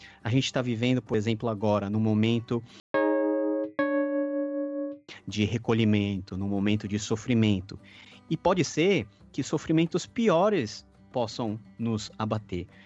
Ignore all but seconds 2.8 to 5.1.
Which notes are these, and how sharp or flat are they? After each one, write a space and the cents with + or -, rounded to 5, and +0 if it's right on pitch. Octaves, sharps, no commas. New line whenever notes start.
D#4 +0 G#4 +0 C#5 -25
D4 +0 C#5 +0